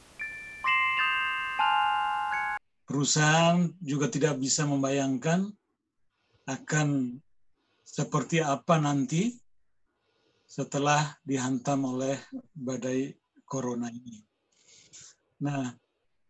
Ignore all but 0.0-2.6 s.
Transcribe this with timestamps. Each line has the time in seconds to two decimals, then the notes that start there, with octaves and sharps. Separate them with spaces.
0.20 A6 D7
0.64 C6 D6 A#6 C7 E7 F#7
0.97 D#6 G6 A6 E7 F7
1.59 G#5 A5 C6 F6 F#6 F7
2.31 F#6 G#6 C#7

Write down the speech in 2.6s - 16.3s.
perusahaan juga tidak bisa membayangkan akan seperti apa nanti setelah dihantam oleh badai corona ini. Nah,